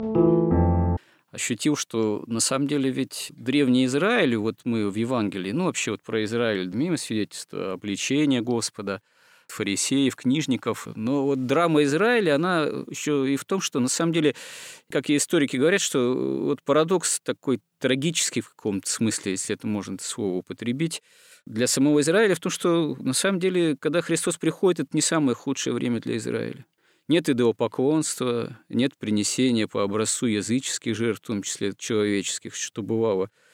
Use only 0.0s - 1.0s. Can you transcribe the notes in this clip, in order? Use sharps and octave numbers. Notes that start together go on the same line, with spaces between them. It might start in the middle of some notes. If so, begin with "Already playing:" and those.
Already playing: A3
E3 F4
F2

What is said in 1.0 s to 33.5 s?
ощутил, что на самом деле ведь древний Израиль, вот мы в Евангелии, ну вообще вот про Израиль имеем свидетельство обличения Господа– фарисеев, книжников. Но вот драма Израиля, она еще и в том, что на самом деле, как и историки говорят, что вот парадокс такой трагический в каком-то смысле, если это можно это слово употребить, для самого Израиля в том, что на самом деле, когда Христос приходит, это не самое худшее время для Израиля. Нет идолопоклонства, нет принесения по образцу языческих жертв, в том числе человеческих, что бывало–